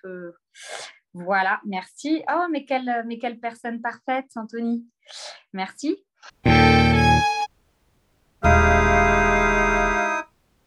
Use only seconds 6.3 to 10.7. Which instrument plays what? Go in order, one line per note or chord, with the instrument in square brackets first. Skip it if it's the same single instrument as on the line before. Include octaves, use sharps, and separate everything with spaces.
[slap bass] D#2 A#2 [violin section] A4 G5
[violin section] G#5
[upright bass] D#1 [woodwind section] G#3 G4 F5 [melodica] D#4 E4 D#6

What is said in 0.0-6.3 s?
peu... Voilà, merci. Oh, mais quelle, mais quelle personne parfaite, Anthony. Merci.